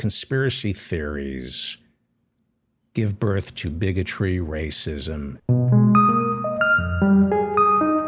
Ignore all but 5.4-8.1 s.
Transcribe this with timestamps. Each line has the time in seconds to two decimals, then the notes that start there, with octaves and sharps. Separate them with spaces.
5.49 B2
5.72 G#3
5.95 D#6
6.09 A#3
6.44 D#5
6.61 F6
6.78 F2
7.02 G3
7.32 G#4
7.57 D#6
7.81 D#4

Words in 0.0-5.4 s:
conspiracy theories, give birth to bigotry, racism,